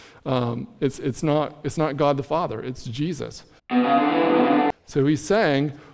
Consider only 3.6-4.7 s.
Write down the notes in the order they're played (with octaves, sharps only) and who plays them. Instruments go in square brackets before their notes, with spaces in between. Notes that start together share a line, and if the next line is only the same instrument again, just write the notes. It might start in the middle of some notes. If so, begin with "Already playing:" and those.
[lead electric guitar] B2
C#3
D3
E3
G#2
A2
B2
C#3
D3